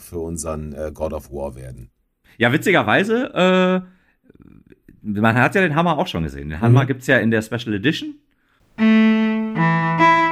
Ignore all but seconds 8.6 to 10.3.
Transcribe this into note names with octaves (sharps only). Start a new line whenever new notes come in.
A3
E3
E4